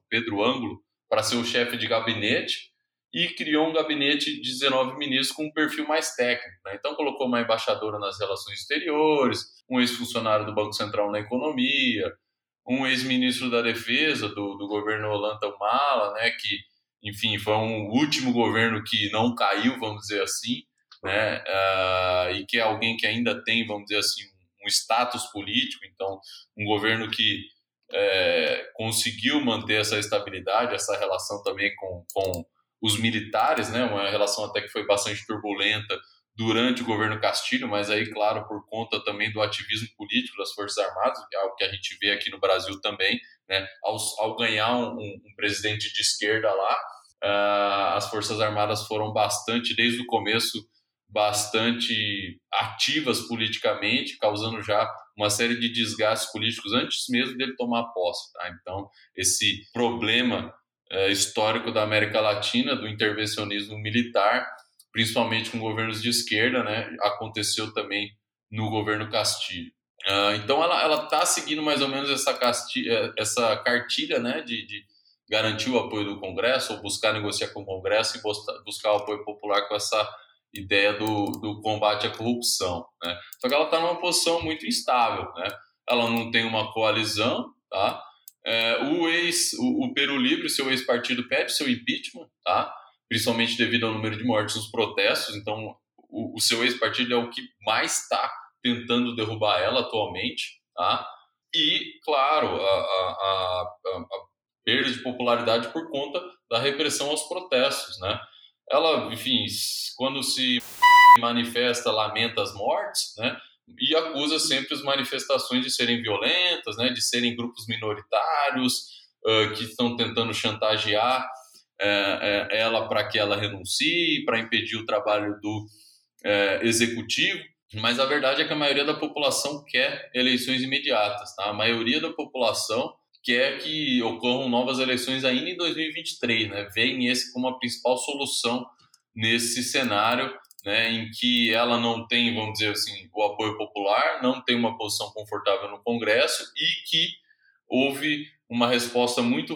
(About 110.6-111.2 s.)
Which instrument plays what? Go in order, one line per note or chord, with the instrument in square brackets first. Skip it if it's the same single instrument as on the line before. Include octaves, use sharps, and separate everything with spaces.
[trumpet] B5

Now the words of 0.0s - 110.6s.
Pedro Ângulo, para ser o chefe de gabinete e criou um gabinete de 19 ministros com um perfil mais técnico. Né? Então, colocou uma embaixadora nas relações exteriores, um ex-funcionário do Banco Central na economia, um ex-ministro da Defesa do, do governo Olanta Humala, né, que, enfim, foi um último governo que não caiu, vamos dizer assim, né, uh, e que é alguém que ainda tem, vamos dizer assim, um status político, então, um governo que é, conseguiu manter essa estabilidade, essa relação também com, com os militares, né, uma relação até que foi bastante turbulenta durante o governo Castilho, mas aí, claro, por conta também do ativismo político das Forças Armadas, que é algo que a gente vê aqui no Brasil também, né? ao, ao ganhar um, um, presidente de esquerda lá, uh, as Forças Armadas foram bastante, desde o começo, bastante ativas politicamente, causando já uma série de desgastes políticos antes mesmo dele tomar posse. Tá? Então, esse problema histórico da América Latina, do intervencionismo militar, principalmente com governos de esquerda, né? Aconteceu também no governo Castilho. Uh, então ela está seguindo mais ou menos essa, castilha, essa cartilha né, de, de, garantir o apoio do Congresso, ou buscar negociar com o Congresso e buscar o apoio popular com essa ideia do, do combate à corrupção. Né? Só que ela está numa posição muito instável. Né? Ela não tem uma coalizão, tá? É, o ex, o, o Peru Livre, seu ex-partido, pede seu impeachment, tá? principalmente devido ao número de mortes nos protestos. Então, o, o seu ex-partido é o que mais está tentando derrubar ela atualmente, tá? E, claro, a, a, a, a, perda de popularidade por conta da repressão aos protestos, né? Ela, enfim, quando se